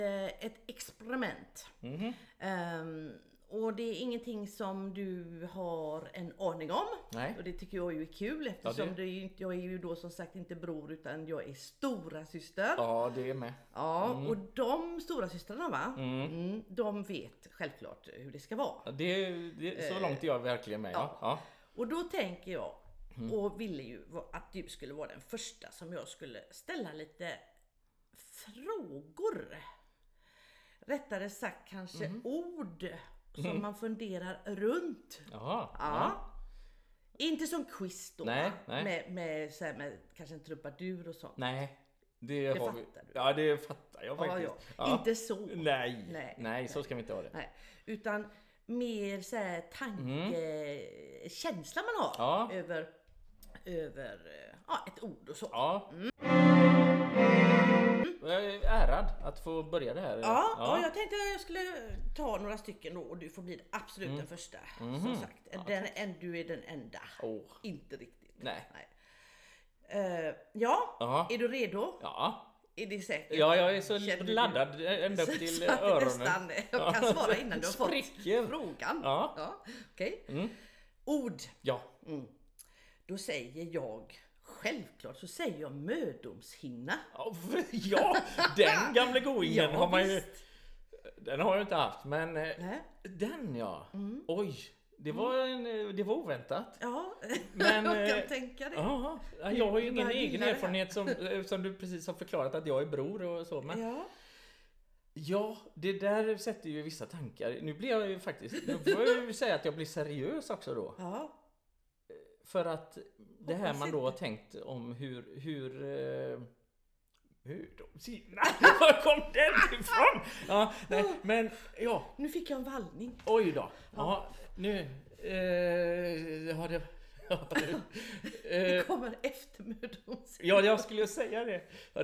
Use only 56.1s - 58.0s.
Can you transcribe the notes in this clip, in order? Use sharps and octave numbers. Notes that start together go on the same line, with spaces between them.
C#3 F3 C4 D4
F3 G3 A#3 C4 B4